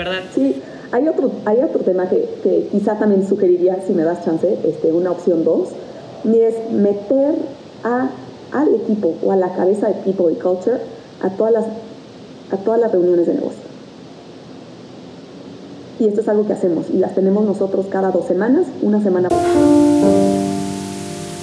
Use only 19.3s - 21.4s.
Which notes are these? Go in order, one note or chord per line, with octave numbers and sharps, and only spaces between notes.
F4
D4
G3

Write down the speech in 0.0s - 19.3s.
verdad. Sí, hay otro, hay otro tema que, que quizá también sugeriría, si me das chance, este, una opción dos, y es meter a al equipo o a la cabeza de People y Culture a todas las, a todas las reuniones de negocio. Y esto es algo que hacemos y las tenemos nosotros cada dos semanas, una semana